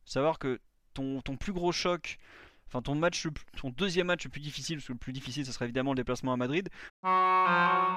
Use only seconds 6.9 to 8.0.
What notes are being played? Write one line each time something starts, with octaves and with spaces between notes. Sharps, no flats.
F#3
F3
F#3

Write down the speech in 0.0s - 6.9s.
Savoir que ton, ton plus gros choc, enfin ton deuxième match le plus difficile, parce que le plus difficile, ce serait évidemment le déplacement à Madrid,